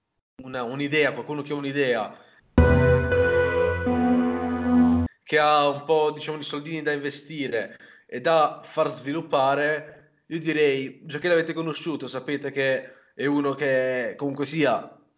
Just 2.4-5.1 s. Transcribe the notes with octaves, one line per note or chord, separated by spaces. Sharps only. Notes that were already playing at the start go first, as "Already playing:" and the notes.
E2 C3 B4
F2 B4
F2 B3